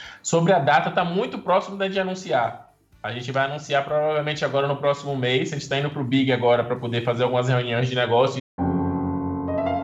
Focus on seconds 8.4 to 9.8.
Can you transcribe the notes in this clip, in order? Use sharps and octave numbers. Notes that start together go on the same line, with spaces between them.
F#1 F2 C#3 F#3 G5
D#5
E5
F5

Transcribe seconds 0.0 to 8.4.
Sobre a data, tá muito próximo da de anunciar. A gente vai anunciar provavelmente agora no próximo mês. A gente está indo para o Big agora para poder fazer algumas reuniões de negócio.